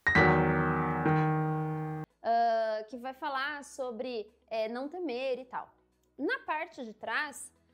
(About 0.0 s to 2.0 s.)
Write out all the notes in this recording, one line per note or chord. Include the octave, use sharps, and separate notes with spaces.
A#6
E2 D#3 F#3 B6
D#3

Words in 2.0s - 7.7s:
ah, que vai falar sobre é, não temer e tal. Na parte de trás,